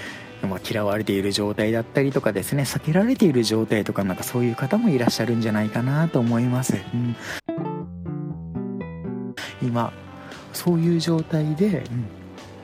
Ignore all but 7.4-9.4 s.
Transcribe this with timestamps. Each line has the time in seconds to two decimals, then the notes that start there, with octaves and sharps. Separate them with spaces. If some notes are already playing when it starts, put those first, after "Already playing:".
7.49 E4
7.57 D3 F3 G4
7.65 A4
7.81 F2
8.06 D3 F3
8.30 E2
8.55 B2 G3
8.80 E2 B4
9.04 B2 G3